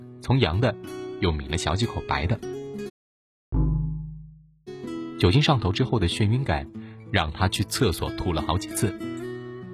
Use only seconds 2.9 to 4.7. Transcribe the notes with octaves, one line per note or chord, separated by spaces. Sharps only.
G#1 C3 D#3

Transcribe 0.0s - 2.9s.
从洋的又抿了小几口白的，